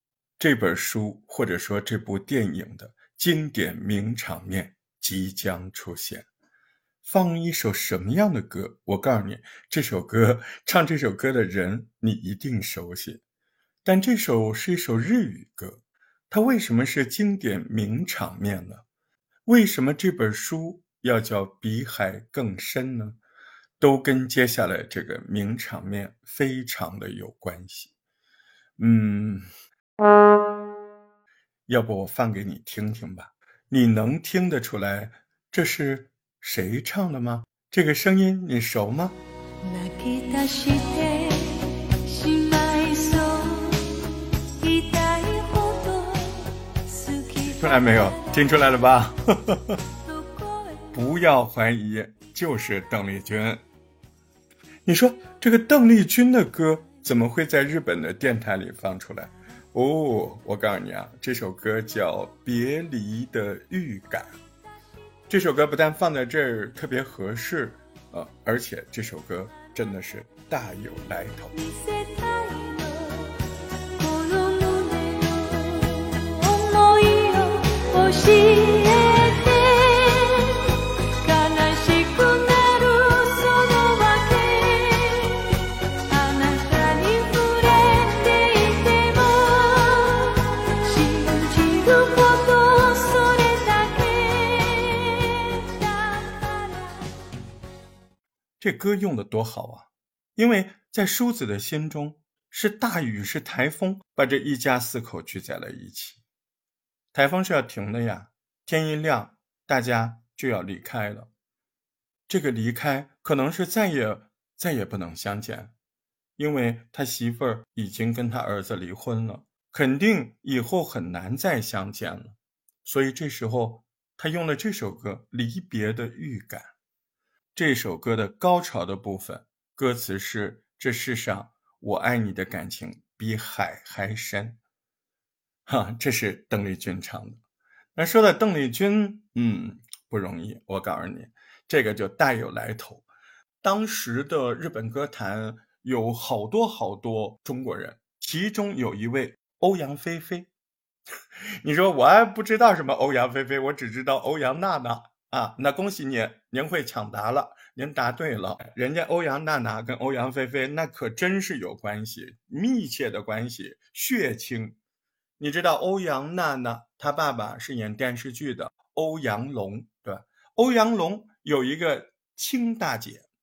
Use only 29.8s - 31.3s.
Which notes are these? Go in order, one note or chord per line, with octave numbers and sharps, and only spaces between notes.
G#3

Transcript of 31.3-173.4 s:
要不我放给你听听吧？你能听得出来这是谁唱的吗？这个声音你熟吗？出来没有？听出来了吧？不要怀疑，就是邓丽君。你说这个邓丽君的歌怎么会在日本的电台里放出来？哦，我告诉你啊，这首歌叫《别离的预感》。这首歌不但放在这儿特别合适，呃，而且这首歌真的是大有来头。这歌用的多好啊！因为在梳子的心中，是大雨，是台风，把这一家四口聚在了一起。台风是要停的呀，天一亮，大家就要离开了。这个离开可能是再也再也不能相见，因为他媳妇儿已经跟他儿子离婚了，肯定以后很难再相见了。所以这时候他用了这首歌《离别的预感》。这首歌的高潮的部分，歌词是：“这世上我爱你的感情比海还深。”哈，这是邓丽君唱的。那说到邓丽君，嗯，不容易。我告诉你，这个就大有来头。当时的日本歌坛有好多好多中国人，其中有一位欧阳菲菲。你说我还不知道什么欧阳菲菲，我只知道欧阳娜娜。啊，那恭喜你，您会抢答了，您答对了。人家欧阳娜娜跟欧阳菲菲那可真是有关系，密切的关系，血亲。你知道欧阳娜娜她爸爸是演电视剧的欧阳龙，对吧？欧阳龙有一个亲大姐